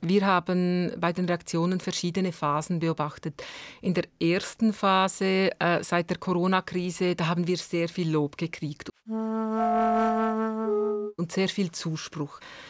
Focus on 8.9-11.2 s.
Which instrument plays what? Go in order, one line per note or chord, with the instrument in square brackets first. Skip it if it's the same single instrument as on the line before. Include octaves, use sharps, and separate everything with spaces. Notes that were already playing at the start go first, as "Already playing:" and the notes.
[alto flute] A3
[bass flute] F5
G#4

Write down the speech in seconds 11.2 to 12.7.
und sehr viel Zuspruch.